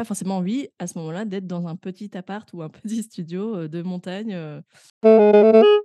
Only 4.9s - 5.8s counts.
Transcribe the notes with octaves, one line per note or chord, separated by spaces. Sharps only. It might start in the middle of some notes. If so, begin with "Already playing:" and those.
A3
G#3
G#3
A3
A3
G#4